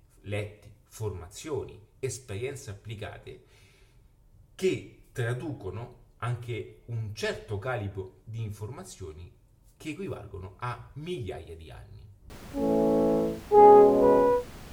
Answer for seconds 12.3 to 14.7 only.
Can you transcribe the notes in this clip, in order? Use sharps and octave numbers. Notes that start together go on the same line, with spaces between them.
E3 A3 C#4
B2 G#3 C#4 G#4
B4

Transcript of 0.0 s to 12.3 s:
letti, formazioni, esperienze applicate che traducono anche un certo calibro di informazioni che equivalgono a migliaia di anni.